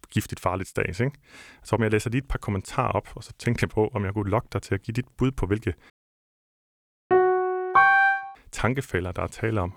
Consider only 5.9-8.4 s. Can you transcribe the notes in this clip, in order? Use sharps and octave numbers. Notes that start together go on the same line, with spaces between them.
F#4
G5 C#6